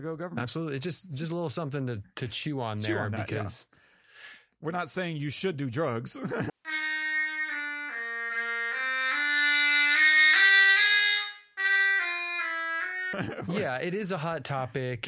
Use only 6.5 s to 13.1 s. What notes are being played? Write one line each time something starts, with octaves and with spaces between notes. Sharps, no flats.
D#4
D4
A#3
A#3
C4
D4
D#4
G4
G#4
G4
F4
E4
F#4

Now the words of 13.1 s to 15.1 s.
yeah, it is a hot topic,